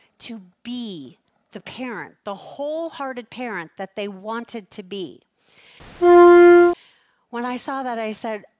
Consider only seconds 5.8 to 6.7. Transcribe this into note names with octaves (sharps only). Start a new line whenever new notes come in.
F4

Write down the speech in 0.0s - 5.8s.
to be the parent, the wholehearted parent that they wanted to be.